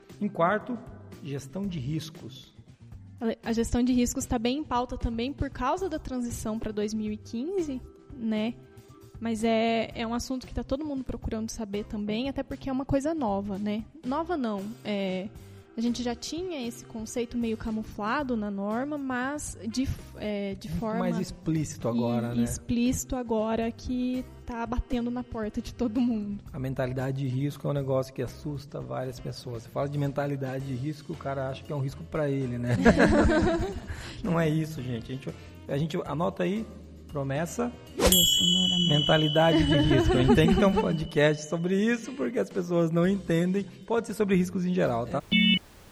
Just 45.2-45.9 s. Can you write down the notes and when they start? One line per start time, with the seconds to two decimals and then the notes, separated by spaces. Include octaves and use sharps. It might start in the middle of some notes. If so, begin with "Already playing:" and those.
45.32 F#3 A3